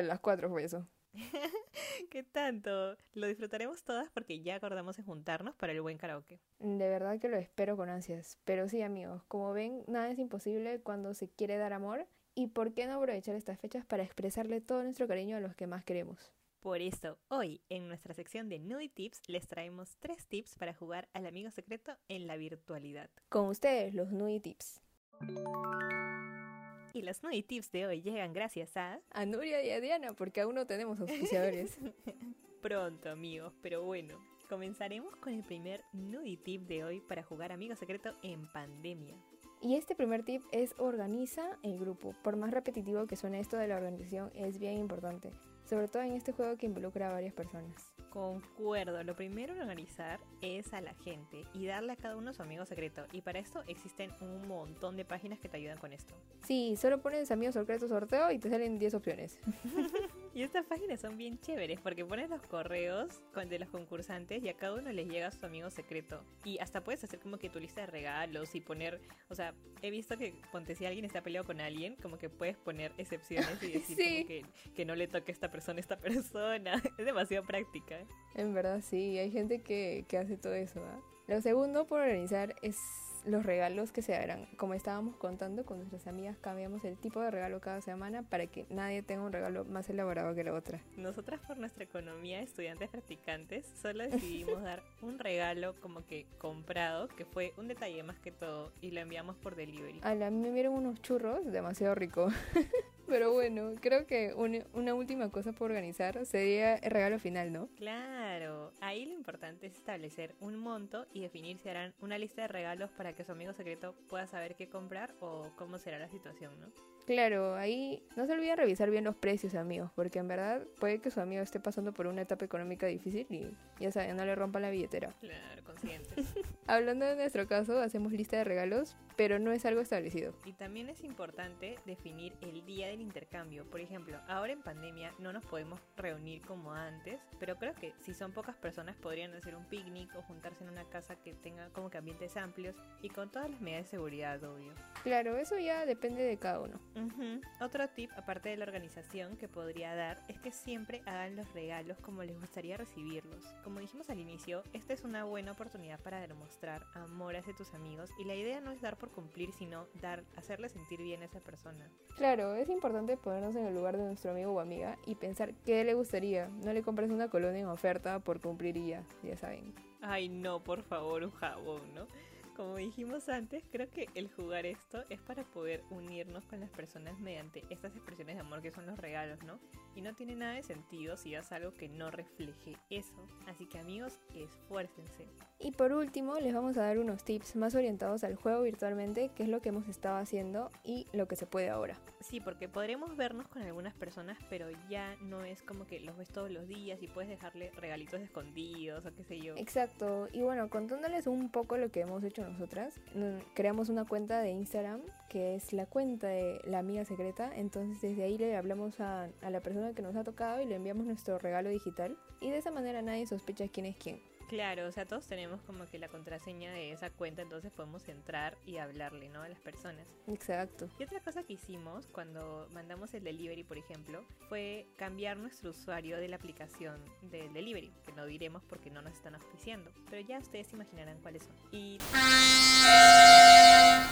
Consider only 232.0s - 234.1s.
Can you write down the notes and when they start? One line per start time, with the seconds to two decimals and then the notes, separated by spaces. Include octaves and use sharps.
232.15 C4
232.84 F5 F#5